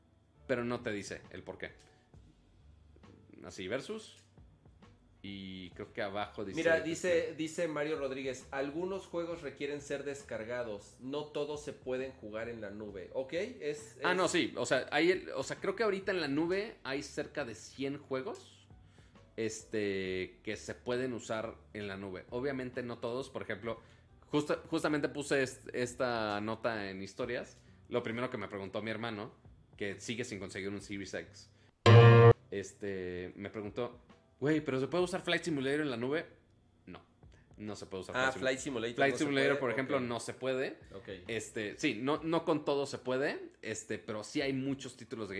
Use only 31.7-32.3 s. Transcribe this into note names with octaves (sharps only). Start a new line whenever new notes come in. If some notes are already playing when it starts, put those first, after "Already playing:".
A#2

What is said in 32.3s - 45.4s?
este, me preguntó, güey, ¿pero se puede usar Flight Simulator en la nube? No, no se puede usar Ah, Flight Simulator. Flight no se Simulator, por ejemplo, no se puede. Ok. Este, sí, no, no con todo se puede, este, pero sí hay muchos títulos de